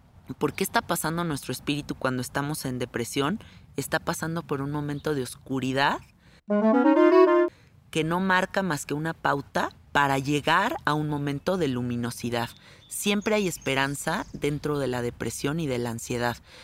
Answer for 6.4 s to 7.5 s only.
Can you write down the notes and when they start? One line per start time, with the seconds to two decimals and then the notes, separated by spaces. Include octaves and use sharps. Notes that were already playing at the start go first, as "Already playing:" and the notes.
6.49 G#3
6.61 A3
6.72 B3 C#4
6.84 C#4 D#4
6.95 D#4 F4
7.11 E4 F#4
7.26 D#4 F4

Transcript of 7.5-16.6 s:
que no marca más que una pauta para llegar a un momento de luminosidad. Siempre hay esperanza dentro de la depresión y de la ansiedad.